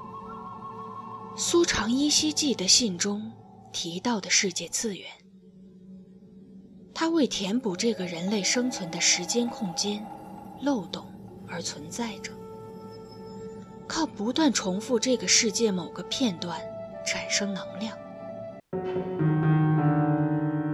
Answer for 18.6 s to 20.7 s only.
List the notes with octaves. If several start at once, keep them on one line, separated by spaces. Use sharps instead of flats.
F#3
F#3
D#3
D#3
D3